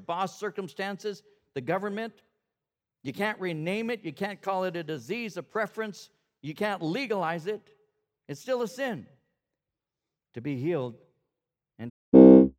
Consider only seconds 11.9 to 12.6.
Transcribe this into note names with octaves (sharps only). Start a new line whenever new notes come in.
C2